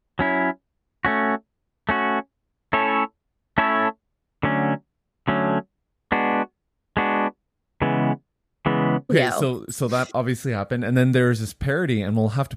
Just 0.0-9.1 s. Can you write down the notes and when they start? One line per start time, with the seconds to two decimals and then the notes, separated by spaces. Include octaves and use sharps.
0.19 F#3 C#4 E4
1.05 A3 C#4 F#4
1.89 A3 C#4 F#4
2.73 A3 C#4 E4 A4 C#5
3.58 A3 C#4 E4 A4 C#5
4.43 D3 F#3 A3 C#4
5.28 D3 F#3 A3 C#4
6.12 G#3 B3 D4 F#4
6.97 G#3 B3 D4 F#4
7.82 C#3 E3 G#3 B3
8.66 C#3 E3 G#3 B3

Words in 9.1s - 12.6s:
Okay, so so that obviously happened, and then there's this parody, and we'll have to